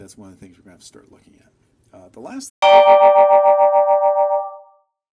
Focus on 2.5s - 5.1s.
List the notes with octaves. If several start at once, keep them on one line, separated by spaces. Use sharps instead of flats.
D5 G5 A#5 D6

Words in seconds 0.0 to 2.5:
that's one of the things we're going to have to start looking at. Uh, the last